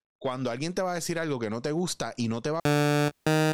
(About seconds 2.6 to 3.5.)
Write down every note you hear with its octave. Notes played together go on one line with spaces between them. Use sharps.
D3
D#3